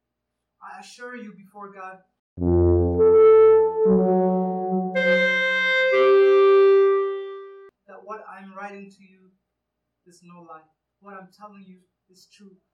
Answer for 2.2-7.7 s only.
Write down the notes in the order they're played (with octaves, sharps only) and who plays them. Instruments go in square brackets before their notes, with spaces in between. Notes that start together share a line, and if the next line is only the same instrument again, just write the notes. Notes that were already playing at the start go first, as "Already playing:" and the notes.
[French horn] F2
A4
F#3
[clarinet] C5
G4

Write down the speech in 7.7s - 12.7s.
that what I'm writing to you is no lie. What I'm telling you is true.